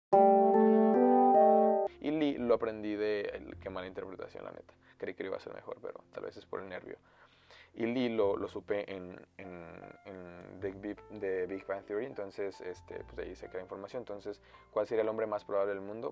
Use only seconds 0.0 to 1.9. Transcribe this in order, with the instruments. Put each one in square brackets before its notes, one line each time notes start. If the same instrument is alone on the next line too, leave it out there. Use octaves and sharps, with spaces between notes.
[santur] G3 [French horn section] A3
[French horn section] A3 [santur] A4
[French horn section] B3 [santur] G4
[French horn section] A3 [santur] D#5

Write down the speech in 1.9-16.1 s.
Y Lee lo aprendí de, qué mala interpretación, la neta. Creí que iba a ser mejor, pero tal vez es por el nervio. Y Lee lo, lo supe en, en, en The, Big, Bang Theory, entonces este, pues ahí se crea información. Entonces, ¿cuál sería el hombre más probable del mundo?